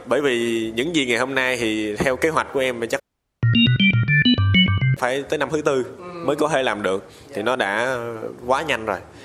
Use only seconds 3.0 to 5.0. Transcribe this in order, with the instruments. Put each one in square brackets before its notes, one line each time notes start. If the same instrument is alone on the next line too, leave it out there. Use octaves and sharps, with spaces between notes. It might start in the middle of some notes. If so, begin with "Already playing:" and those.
[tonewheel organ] A#2
A#3
B2
G3
A#2
D3
B3
G2
F#3
G2
C3